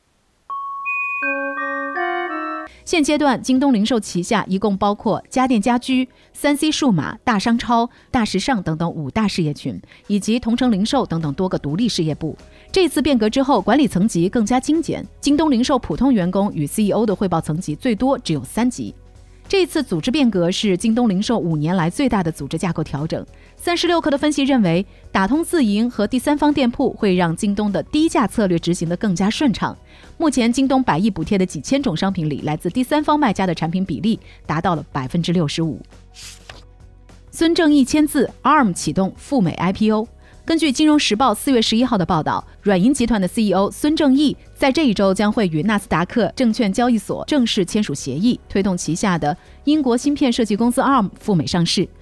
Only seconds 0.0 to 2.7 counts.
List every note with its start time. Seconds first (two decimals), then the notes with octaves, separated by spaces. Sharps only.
0.50 C#6
0.86 D#7
1.23 C#4 G6
1.57 C#4 D6 A#6
1.96 F4 F#5 A6 A#6
2.29 D#4 E6